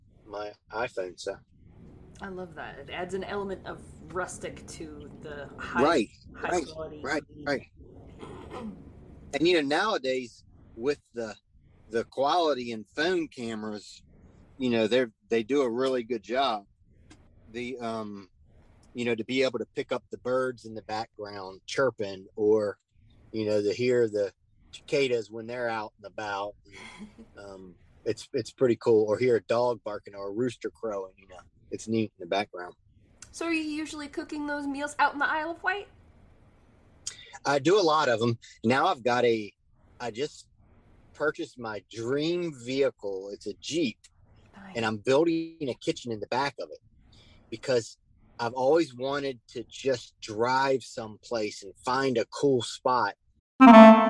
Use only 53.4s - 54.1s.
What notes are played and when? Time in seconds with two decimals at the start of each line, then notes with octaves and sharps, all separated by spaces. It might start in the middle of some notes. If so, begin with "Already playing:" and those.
53.61 C4
53.67 A#3
53.73 A3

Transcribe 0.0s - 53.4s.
my iPhone. So I love that. It adds an element of rustic to the high, right, high right, quality. right, right. And you know, nowadays with the the quality in phone cameras, you know they're they do a really good job the um you know to be able to pick up the birds in the background chirping or you know to hear the cicadas when they're out and about um it's it's pretty cool or hear a dog barking or a rooster crowing you know it's neat in the background So are you usually cooking those meals out in the Isle of Wight? I do a lot of them. Now I've got a, I just purchased my dream vehicle. It's a Jeep, Nice. and I'm building a kitchen in the back of it because I've always wanted to just drive someplace and find a cool spot